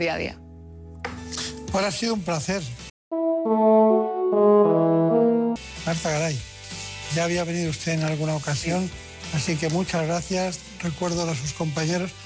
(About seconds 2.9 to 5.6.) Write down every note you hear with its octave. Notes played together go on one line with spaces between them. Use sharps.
E4
A3
F#4
G#3
E3
A#3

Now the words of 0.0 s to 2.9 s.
día a día. Pues ha sido un placer,